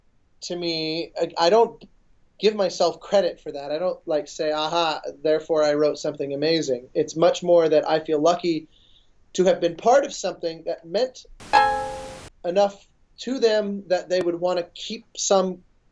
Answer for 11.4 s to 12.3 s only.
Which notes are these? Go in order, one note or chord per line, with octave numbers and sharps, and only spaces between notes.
C4 A4 G#5